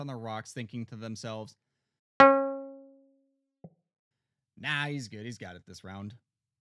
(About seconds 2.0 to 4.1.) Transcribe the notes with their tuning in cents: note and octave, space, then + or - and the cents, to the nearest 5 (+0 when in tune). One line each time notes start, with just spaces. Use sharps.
C#4 -30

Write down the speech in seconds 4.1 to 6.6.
nah, he's good, he's got it this round.